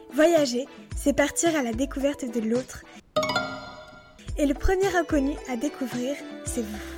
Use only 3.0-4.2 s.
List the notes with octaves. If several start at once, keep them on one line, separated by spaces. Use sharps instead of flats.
D#5
C#6
B5
F5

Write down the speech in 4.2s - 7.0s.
et le premier inconnu à découvrir, c'est vous.